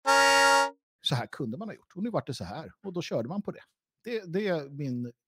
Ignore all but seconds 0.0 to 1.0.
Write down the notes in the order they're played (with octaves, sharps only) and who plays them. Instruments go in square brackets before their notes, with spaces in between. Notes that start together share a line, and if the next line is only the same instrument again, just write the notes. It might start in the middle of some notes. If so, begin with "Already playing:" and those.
[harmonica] C#4 A#4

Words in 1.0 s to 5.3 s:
Så här kunde man ha gjort. Och nu var det så här. Och då körde man på det. Det, det är min